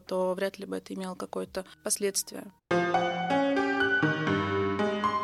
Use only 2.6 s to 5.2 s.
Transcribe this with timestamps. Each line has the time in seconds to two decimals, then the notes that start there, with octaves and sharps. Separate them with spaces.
2.71 F3
2.94 F#5
3.30 C#4
3.56 G4
3.80 F#6
4.02 D#3
4.27 G2
4.79 G#3
5.04 C6